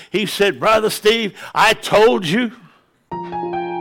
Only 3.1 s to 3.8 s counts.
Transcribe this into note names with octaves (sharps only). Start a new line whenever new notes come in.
F3 A#5
G#5
F4
G5